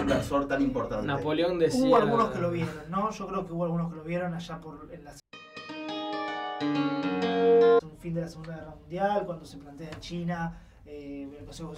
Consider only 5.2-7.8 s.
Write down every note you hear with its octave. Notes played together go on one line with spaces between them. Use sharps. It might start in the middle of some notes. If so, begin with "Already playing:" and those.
D#5
D#5
D#4
G#4
D5
F#5
D3
C#4
F#2
A#3
F4